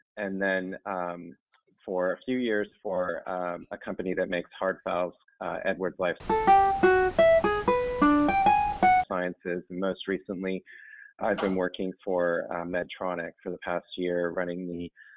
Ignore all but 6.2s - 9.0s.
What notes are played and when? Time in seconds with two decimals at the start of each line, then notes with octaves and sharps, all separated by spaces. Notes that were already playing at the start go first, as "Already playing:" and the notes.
6.29 A4
6.47 G4
6.83 F#4
7.19 E5
7.44 G#4
7.68 B4
8.02 D4
8.28 G5
8.46 G#5
8.83 F#5